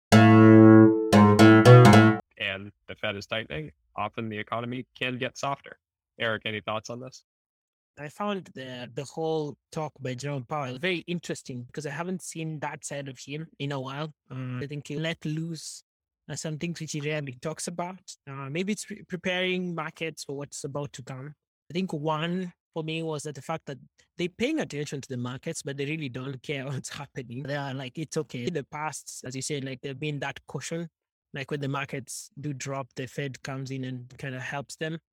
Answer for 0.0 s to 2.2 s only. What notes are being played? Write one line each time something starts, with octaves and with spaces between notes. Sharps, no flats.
A2
G#2
A2
B2
G#2
A2